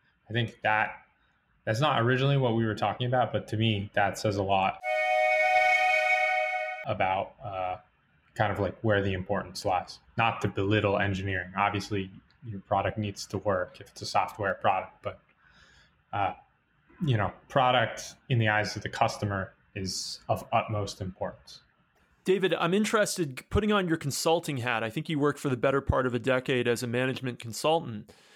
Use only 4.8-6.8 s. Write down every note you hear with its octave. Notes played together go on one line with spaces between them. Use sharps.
D#5 F#5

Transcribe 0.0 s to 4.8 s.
I think that that's not originally what we were talking about, but to me, that says a lot